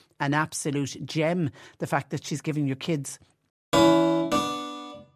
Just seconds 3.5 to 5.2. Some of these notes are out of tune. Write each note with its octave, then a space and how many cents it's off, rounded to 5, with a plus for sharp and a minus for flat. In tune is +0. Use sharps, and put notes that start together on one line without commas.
E3 +0 C#4 +30 B4 +15
B3 -10 D4 +0